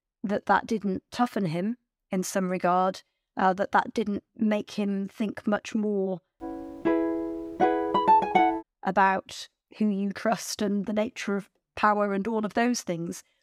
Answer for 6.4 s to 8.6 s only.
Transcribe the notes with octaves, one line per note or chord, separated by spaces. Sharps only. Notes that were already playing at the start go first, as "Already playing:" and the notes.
Already playing: C#4 E4 B4 F#5
E4 G#4 B4
E4 G#4 B4 F#5
B5
A5
G#5
E4 A4 F#5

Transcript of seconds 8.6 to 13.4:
about who you trust and the nature of power and all of those things.